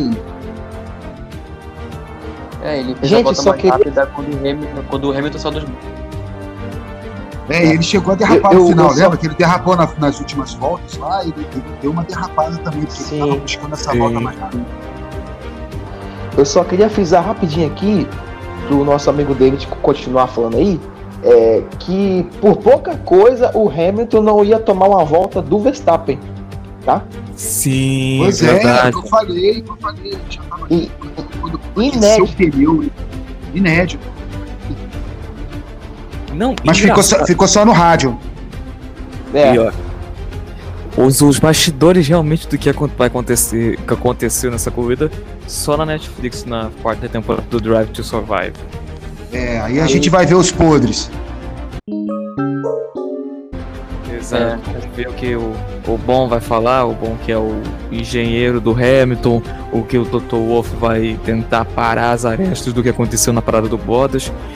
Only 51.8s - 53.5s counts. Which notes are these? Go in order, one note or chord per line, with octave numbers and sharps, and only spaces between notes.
G#3 D#4
G#3 C#5 D#6
C#3 C#4 G4 G5 E6 G6
A4 A#4 C5 C#5 D#5
C4 C#4 F#4 G#4 D5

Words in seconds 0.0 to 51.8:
aí. É, ele fez Gente, a volta só mais queria- rápida quando o Hamilton, quando o Hamilton saiu dos É, ele chegou a derrapar Eu- no eu- final, eu só- lembra? Que ele derrapou na- nas últimas voltas lá, ele, ele deu uma derrapada também, porque Sim. ele tava buscando essa Sim. volta mais rápida. Eu só queria frisar rapidinho aqui, pro nosso amigo David continuar falando aí, é, que por pouca coisa o Hamilton não ia tomar uma volta do Verstappen. Tá? Sim, Pois é, é verdade. eu falei, eu falei, já tava E- quando Inédito. pneu. Não, Mas ficou só, ficou só no rádio. É, E, ó, os, os bastidores realmente do que vai acontecer, que aconteceu nessa corrida, só na Netflix na quarta temporada do Drive to Survive. É, aí a gente vai ver os podres.